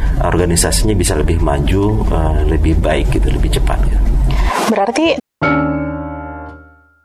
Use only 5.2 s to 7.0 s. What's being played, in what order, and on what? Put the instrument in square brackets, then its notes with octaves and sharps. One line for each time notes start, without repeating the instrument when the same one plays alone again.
[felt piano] D#2 C#4 D4 E6 F6 C#7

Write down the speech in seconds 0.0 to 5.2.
organisasinya bisa lebih maju eh, lebih baik gitu lebih cepat gitu. Berarti